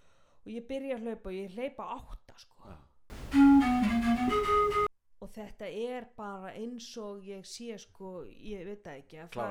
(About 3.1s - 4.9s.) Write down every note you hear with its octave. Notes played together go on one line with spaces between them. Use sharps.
C#4
B3
G#3
A#3
A#3
B3
G#4
G#4
G#4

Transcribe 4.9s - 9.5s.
og þetta er bara eins og ég sé sko, ég veit það ekki að klára